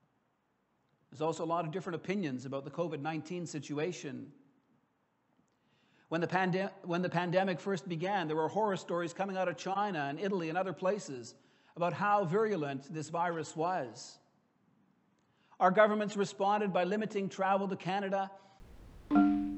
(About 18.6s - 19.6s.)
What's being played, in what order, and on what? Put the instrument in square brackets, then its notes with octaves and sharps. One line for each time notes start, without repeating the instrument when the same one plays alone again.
[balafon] G#3 D4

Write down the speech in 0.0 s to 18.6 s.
There's also a lot of different opinions about the COVID 19 situation. When the, pande- when the pandemic first began, there were horror stories coming out of China and Italy and other places about how virulent this virus was. Our governments responded by limiting travel to Canada